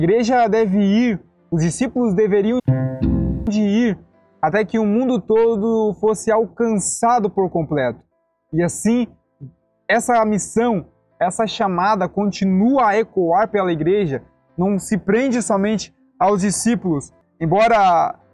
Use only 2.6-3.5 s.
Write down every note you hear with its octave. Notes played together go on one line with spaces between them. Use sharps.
C3
F1 C2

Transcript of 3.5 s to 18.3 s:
de ir até que o mundo todo fosse alcançado por completo. E assim, essa missão, essa chamada continua a ecoar pela igreja, não se prende somente aos discípulos. Embora